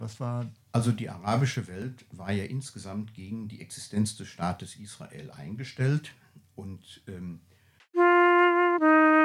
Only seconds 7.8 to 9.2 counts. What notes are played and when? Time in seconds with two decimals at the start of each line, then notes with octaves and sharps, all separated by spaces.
7.95 F4
8.80 D#4